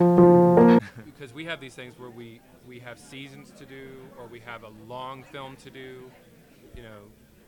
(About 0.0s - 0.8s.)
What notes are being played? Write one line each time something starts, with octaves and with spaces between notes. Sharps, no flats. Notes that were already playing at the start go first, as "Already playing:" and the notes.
Already playing: F3
F3
A#3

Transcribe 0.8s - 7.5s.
because we have these things where we, we have seasons to do, or we have a long film to do, you know,